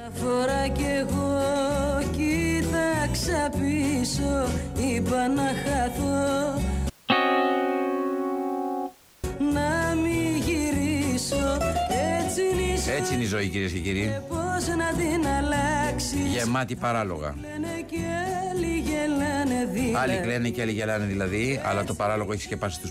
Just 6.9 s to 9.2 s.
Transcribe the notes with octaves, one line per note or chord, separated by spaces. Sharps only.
C4 C#4 F#4 D#5